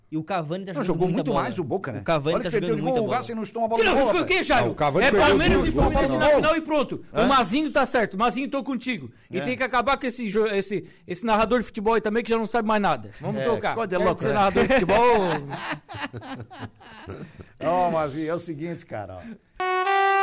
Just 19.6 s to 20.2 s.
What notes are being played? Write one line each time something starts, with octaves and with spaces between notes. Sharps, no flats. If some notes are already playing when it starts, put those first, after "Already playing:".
Already playing: F#4
G4